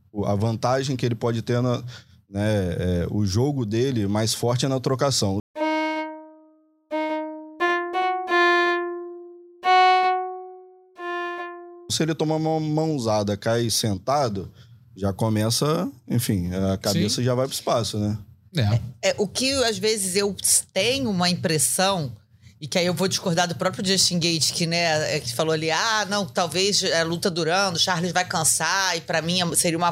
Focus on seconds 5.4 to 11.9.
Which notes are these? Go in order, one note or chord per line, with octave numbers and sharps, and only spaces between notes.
D#4
D#4
F4
F#4
F4
F#4
F4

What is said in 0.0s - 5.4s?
A vantagem que ele pode ter na, né, é, o jogo dele mais forte é na trocação.